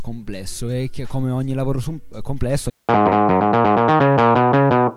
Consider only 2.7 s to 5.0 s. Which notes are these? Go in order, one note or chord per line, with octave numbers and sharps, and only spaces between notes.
A#2
G#2
F#2
G#2
F#2
G#2
A#2
G#2
A#2
D#3
C#3
A#2
B2
C#3
B2